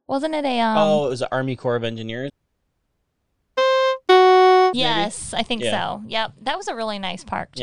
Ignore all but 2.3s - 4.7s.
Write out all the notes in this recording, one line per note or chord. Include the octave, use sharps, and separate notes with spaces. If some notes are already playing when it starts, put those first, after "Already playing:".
C5
F#4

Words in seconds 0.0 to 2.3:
Wasn't it a um? oh, it was the Army Corps of Engineers.